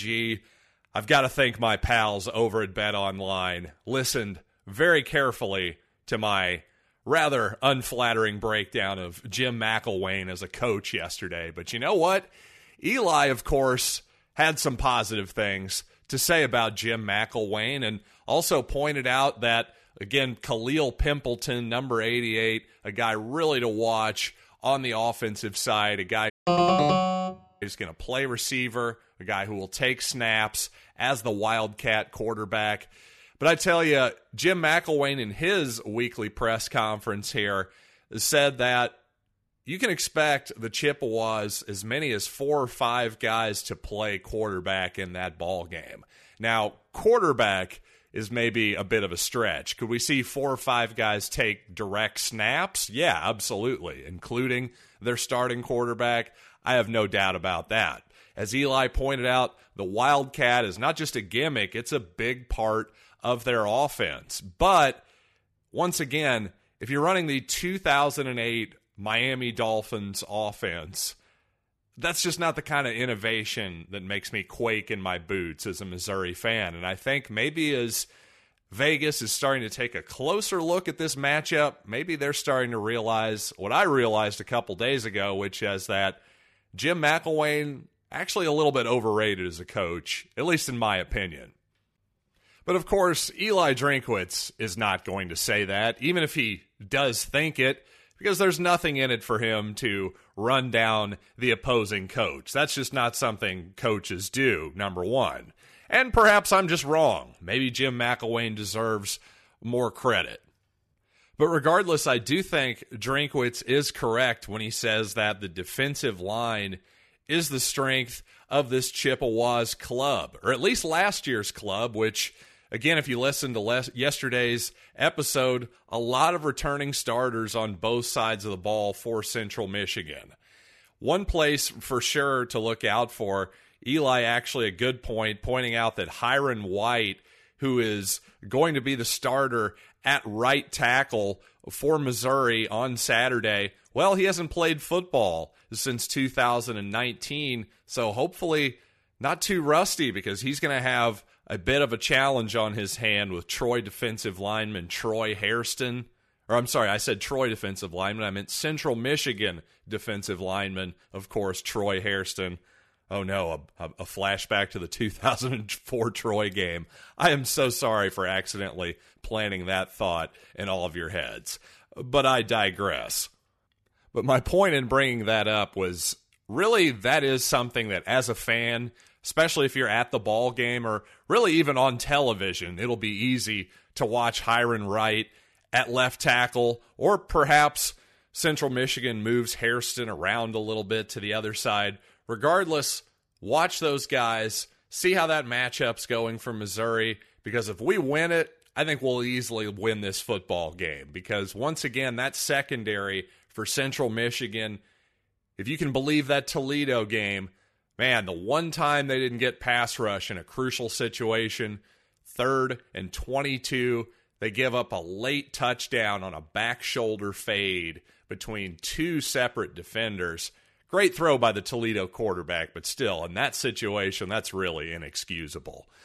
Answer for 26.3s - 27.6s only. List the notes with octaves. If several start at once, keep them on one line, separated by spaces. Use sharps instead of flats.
F3
F3
F#3
D3
F#3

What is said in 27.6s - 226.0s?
who's going to play receiver, a guy who will take snaps as the Wildcat quarterback. But I tell you, Jim McElwain in his weekly press conference here said that you can expect the Chippewas as many as four or five guys to play quarterback in that ball game. Now, quarterback is maybe a bit of a stretch. Could we see four or five guys take direct snaps? Yeah, absolutely, including their starting quarterback. I have no doubt about that. As Eli pointed out, the Wildcat is not just a gimmick, it's a big part of their offense. But once again, if you're running the 2008 Miami Dolphins offense, that's just not the kind of innovation that makes me quake in my boots as a Missouri fan. And I think maybe as Vegas is starting to take a closer look at this matchup, maybe they're starting to realize what I realized a couple days ago, which is that Jim McElwain actually a little bit overrated as a coach, at least in my opinion. But of course, Eli Drinkwitz is not going to say that, even if he does think it, because there's nothing in it for him to run down the opposing coach. That's just not something coaches do, number one. And perhaps I'm just wrong. Maybe Jim McElwain deserves more credit. But regardless, I do think Drinkwitz is correct when he says that the defensive line is the strength of this Chippewas club, or at least last year's club, which, again, if you listen to les- yesterday's episode, a lot of returning starters on both sides of the ball for Central Michigan. One place for sure to look out for, Eli actually a good point, pointing out that Hyrin White, who is going to be the starter at right tackle for Missouri on Saturday, well, he hasn't played football since 2019. So hopefully not too rusty because he's going to have a bit of a challenge on his hand with Troy defensive lineman Troy Hairston. Or I'm sorry, I said Troy defensive lineman. I meant Central Michigan defensive lineman, of course, Troy Hairston. Oh no, a, a, flashback to the 2004 Troy game. I am so sorry for accidentally planting that thought in all of your heads. But I digress. But my point in bringing that up was really that is something that as a fan, especially if you're at the ball game or really even on television, it'll be easy to watch Hyrin White at left tackle or perhaps Central Michigan moves Hairston around a little bit to the other side. Regardless, watch those guys, see how that matchup's going for Missouri because if we win it, I think we'll easily win this football game because once again, that secondary for Central Michigan. If you can believe that Toledo game, man, the one time they didn't get pass rush in a crucial situation, third and 22, they give up a late touchdown on a back shoulder fade between two separate defenders. Great throw by the Toledo quarterback, but still, in that situation, that's really inexcusable.